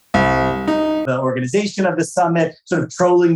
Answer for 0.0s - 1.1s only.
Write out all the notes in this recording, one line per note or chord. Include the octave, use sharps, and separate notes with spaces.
C2
D#4